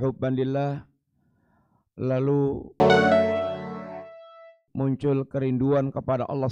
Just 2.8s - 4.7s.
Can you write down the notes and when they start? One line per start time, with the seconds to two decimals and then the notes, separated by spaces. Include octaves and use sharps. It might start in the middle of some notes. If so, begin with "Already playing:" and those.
Already playing: F#2 D3 F#3 A3
2.90 F#5
3.12 E5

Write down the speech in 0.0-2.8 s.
hubban lillah, lalu